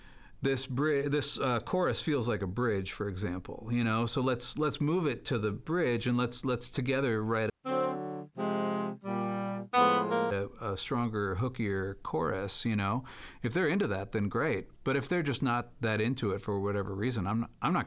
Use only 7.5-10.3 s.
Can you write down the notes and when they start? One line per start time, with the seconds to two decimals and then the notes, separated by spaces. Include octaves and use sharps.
7.66 D3 F#3 C4
8.36 C3 F3 G#3
9.04 A#2 G3
9.74 A2 F3 G#3 B3
10.09 A#3